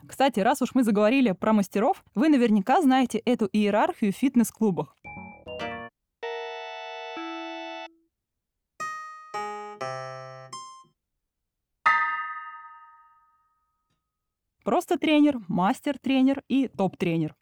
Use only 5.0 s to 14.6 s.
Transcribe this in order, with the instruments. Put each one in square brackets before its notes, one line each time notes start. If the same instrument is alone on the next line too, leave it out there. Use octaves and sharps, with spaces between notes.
[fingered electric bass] G1 D2 [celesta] G#5 D7
[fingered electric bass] F#2 F#3 A3
D#1
[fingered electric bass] A1 E2 G2 [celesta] B4 D#5 F7
[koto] A#2 A#3 D5 [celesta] B6 E7
[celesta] C#6 A6
[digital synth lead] A#4 [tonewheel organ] E5 F#5 A5
[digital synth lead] E4
[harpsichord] D#5
G#3
C3
C6
[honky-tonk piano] A#5 D#6 G6 A6 B6 C7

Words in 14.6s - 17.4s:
Просто тренер, мастер-тренер и топ-тренер.